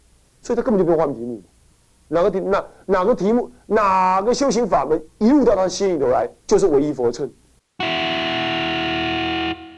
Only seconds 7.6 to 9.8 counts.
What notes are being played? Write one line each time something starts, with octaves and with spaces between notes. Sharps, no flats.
E4 F#4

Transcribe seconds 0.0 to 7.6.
所以他根本就不用换题目，哪个题哪哪个题目哪个修行法门一入到他心里头来就是唯一佛称，